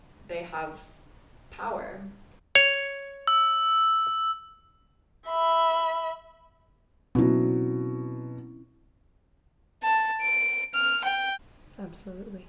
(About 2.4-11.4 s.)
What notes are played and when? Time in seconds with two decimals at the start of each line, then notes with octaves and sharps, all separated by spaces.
2.55 C#5
3.27 E6
5.27 E5 B5
7.15 B2 F#3 C4 C#4 E4
9.83 A5
10.22 D7
10.74 F6
11.04 G5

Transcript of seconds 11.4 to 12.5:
Absolutely.